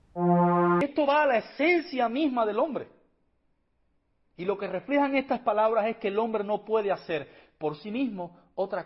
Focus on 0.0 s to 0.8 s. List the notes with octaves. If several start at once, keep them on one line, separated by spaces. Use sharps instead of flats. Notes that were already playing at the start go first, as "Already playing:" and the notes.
F3